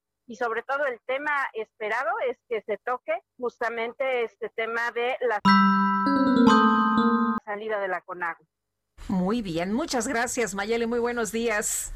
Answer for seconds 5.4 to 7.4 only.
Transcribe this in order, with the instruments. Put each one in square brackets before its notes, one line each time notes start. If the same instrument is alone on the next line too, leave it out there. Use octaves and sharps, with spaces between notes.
[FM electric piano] G3 [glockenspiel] B5 E6 G6 B6
[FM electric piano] C#4
C4
B3
A#3
[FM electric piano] A3 [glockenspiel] A5 C6 D#6 G6
[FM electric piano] A#3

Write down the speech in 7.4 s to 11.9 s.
salida de la CONAGO. Muy bien, muchas gracias Mayeli, muy buenos días.